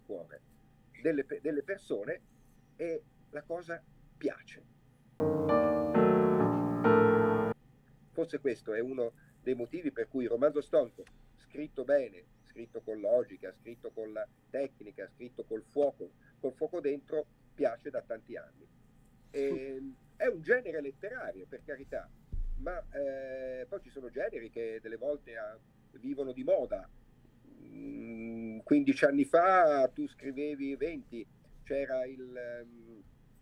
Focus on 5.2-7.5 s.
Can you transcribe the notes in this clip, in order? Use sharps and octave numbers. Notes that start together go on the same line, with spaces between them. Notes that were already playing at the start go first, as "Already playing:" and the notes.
Already playing: G1 F#2 D#3
D#2 D5
D#3 F#3 A3
A#1
A2 A3 A#4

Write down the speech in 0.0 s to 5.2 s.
cuore, delle, delle persone e la cosa piace.